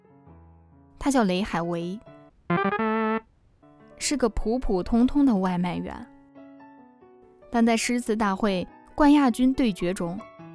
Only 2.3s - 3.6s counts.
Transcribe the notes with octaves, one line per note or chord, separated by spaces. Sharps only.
F3
G4
G3
G#4
A3